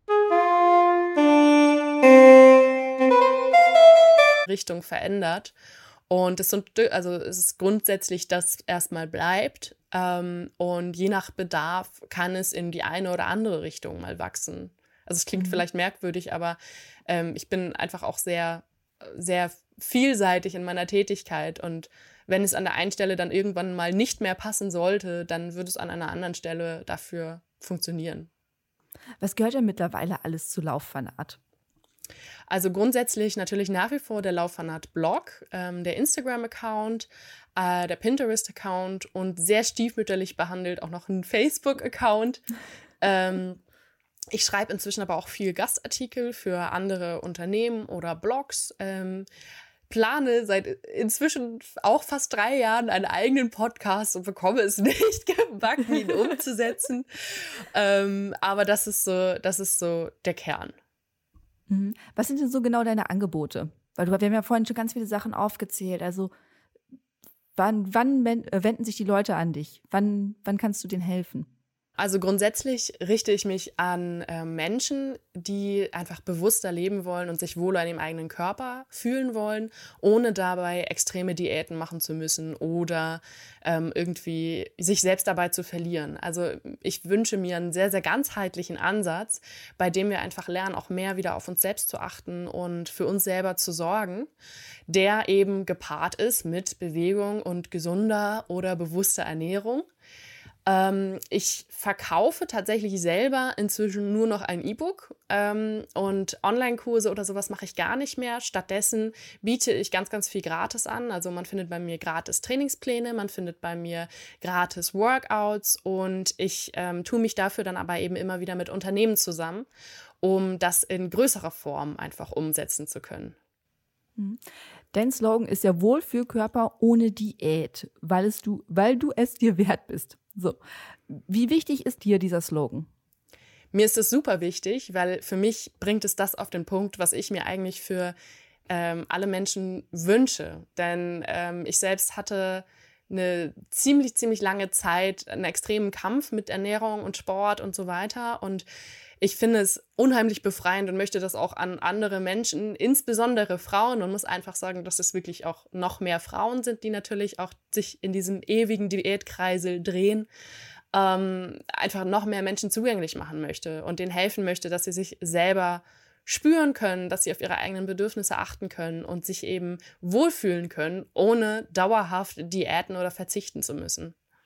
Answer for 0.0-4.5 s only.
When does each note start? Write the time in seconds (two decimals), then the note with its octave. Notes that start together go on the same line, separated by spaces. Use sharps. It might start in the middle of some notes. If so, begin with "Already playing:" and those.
0.09 G#4
0.31 F4
1.17 D4
2.03 C4
3.00 C4
3.11 B4
3.21 C5
3.54 F5
3.75 E5
3.96 E5
4.18 D5